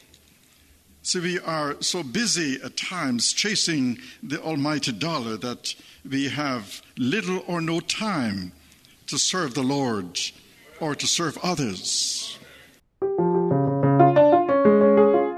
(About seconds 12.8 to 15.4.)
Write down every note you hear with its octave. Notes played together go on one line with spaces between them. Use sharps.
G4
F3
G4
C#3
C#3
C#3
F4
D4
F4
C#4
G#3
C#4
G#4
F4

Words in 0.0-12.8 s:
So we are so busy at times chasing the almighty dollar that we have little or no time to serve the Lord or to serve others.